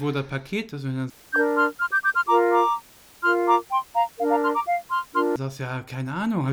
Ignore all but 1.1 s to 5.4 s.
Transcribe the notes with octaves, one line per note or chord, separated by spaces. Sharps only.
D4 A#4 D6 G6
C6 F6
C6 F6
D6 G6
D6 G6
C6 F6
F4 A#4 A#5 D6
A#5 D6
F4 A#4 C6 F6
A#5 D6
G5 C6
F5 A#5
D4 A#4 F5
F5 A#5
C6 F6
A#5 D6
F5
C6 F6
D4 F4 A#4 C6 F6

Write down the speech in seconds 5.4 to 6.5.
sagst du, ja, keine Ahnung, habe